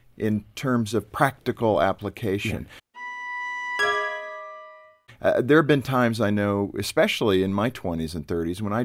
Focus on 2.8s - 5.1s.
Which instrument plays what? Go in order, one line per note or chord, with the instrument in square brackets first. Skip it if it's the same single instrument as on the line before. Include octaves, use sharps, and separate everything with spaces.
[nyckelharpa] B5
[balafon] G#4 F5 [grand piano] D#5 D6 [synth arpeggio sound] G#6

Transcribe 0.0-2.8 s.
in terms of practical application.